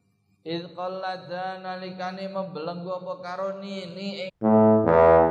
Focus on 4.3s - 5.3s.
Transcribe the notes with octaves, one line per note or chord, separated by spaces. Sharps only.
A2
E2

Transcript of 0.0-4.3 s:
Id qalladana nalikane membelenggu apa karone ini